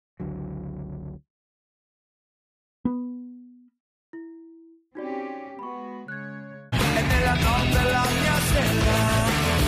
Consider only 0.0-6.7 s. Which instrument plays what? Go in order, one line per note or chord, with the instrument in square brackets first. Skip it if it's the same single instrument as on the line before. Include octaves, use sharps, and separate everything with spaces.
[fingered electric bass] F#1 C#2 D3 F#3
[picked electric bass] B3
[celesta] E4
[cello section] C4 C#4 G4 [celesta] D#4 F#4 D5
[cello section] G#3 B3 F#4 [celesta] B5 C#6
[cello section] C#3 G#3 C#5 [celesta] F#6 G#6